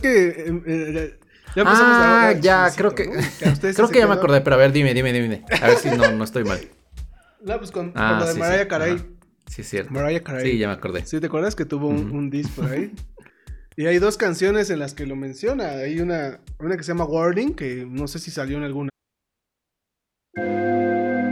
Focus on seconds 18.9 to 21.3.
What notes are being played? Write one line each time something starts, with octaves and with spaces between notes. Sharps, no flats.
G#2 B3 F4 C5 F5